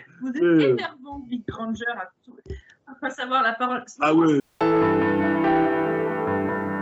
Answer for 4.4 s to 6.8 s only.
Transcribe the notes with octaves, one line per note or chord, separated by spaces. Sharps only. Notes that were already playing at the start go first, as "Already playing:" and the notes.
E3 A4 A5
G2
G2
E3
E3 G4 G5
E3
A3
A3
G2
G2